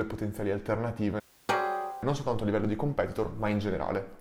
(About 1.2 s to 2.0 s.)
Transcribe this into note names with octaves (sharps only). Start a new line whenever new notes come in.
F#3 G3 G4 G#4 C5 F#5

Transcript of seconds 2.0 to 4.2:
non soltanto a livello di competitor, ma in generale.